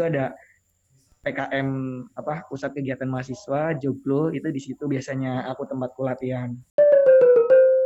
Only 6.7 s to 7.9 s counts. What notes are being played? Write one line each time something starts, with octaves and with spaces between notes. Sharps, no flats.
D5
C#5
C5
B4
A#4
C5